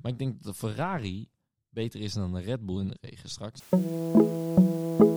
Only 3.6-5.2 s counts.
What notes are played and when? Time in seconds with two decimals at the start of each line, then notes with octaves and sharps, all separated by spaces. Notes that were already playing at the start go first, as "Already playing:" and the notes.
3.73 E3 F#3
4.15 A3 E4 G#4
4.57 F#3
5.00 A3 E4 G#4